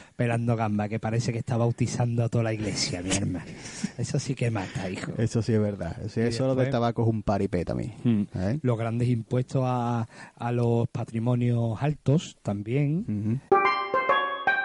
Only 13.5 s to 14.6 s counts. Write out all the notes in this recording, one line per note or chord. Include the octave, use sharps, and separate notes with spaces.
G4
C6
C5
C#5
G5